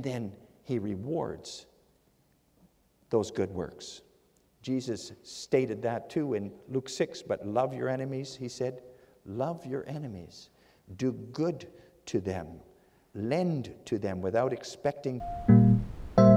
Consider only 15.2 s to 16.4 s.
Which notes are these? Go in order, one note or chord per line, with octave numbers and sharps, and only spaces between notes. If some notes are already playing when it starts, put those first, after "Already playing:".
Already playing: F5
A#2 G3 A#3
A#2 G3 A#3 C5 E5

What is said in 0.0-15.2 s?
then He rewards those good works. Jesus stated that too in Luke 6, but love your enemies, He said. Love your enemies. Do good to them Lend to them without expecting